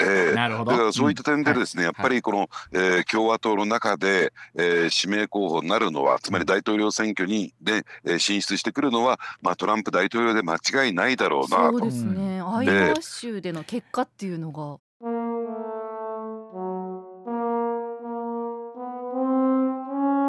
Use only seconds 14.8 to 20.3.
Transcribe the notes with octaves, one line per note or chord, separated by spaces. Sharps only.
A#3
A3
F#3
A#3
A#3
B3
C4
C#4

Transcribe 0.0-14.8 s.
ええなるほど。だからそういった点でですね、うんやっぱりこの、えー共和党の中で、えー指名候補になるのはつまり大統領選挙にで、えー進出してくるのは、まあ、トランプ大統領で間違いないだろうなと。そうですね。アイオワ州での結果っていうのが。